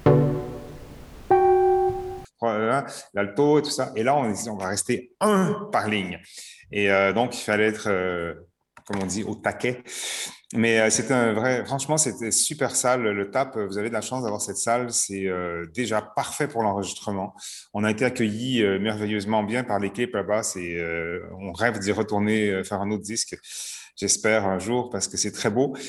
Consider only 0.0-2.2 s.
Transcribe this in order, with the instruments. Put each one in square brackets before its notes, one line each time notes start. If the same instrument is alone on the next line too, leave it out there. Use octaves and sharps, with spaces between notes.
[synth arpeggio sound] B2 D3
[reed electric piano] F#4 G5